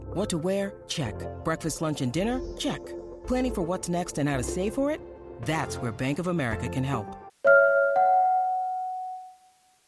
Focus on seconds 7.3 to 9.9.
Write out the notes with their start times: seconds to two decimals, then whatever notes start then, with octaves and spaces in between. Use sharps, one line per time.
7.45 C#5 E5 F6
7.96 F#5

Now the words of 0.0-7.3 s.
What to wear? Check. Breakfast, lunch, and dinner? Check. Planning for what's next and how to save for it? That's where Bank of America can help.